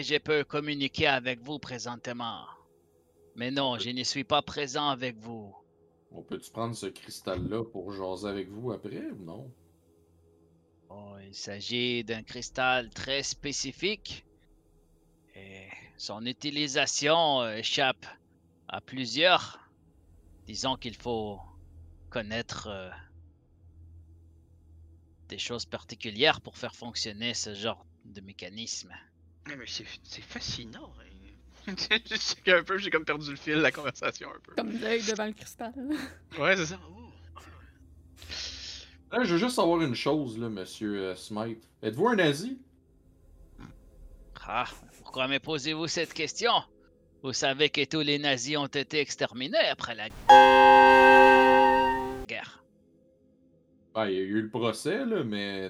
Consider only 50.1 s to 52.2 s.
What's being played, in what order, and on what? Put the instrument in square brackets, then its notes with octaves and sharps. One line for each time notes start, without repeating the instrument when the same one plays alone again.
[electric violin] C4 G4 [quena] C5 [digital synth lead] G#5 [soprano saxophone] A#5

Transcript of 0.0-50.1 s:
je peux communiquer avec vous présentement. Mais non, je ne suis pas présent avec vous. On peut-tu prendre ce cristal-là pour jaser avec vous après ou non? Oh, il s'agit d'un cristal très spécifique. Et son utilisation euh, échappe à plusieurs. Disons qu'il faut connaître euh, des choses particulières pour faire fonctionner ce genre de mécanisme. Mais c'est c'est fascinant. hein. Je sais qu'un peu, j'ai comme perdu le fil de la conversation un peu. Comme l'œil devant le cristal. Ouais, c'est ça. Là, je veux juste savoir une chose, là, monsieur euh, Smite. Êtes-vous un nazi? Ah, pourquoi me posez-vous cette question? Vous savez que tous les nazis ont été exterminés après la